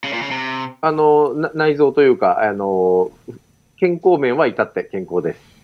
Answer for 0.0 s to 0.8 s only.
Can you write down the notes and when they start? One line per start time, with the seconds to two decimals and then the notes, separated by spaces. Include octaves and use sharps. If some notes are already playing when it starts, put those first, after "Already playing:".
0.04 C#3
0.13 A#2
0.22 C#3
0.31 C3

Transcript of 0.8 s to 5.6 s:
あの、な内臓というか、あの、健康面は至って健康です。